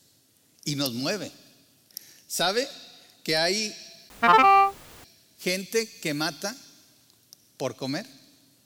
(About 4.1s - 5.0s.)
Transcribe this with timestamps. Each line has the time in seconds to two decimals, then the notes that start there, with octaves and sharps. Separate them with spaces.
4.23 A#3
4.28 F3
4.33 A4
4.38 C4
4.43 G4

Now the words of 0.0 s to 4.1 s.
y nos mueve. ¿Sabe que hay